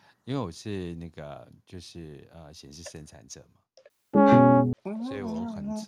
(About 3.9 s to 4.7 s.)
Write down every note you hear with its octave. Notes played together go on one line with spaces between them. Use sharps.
G#3 C#4
B2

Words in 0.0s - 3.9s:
因为我是那个就是呃显示生产者嘛。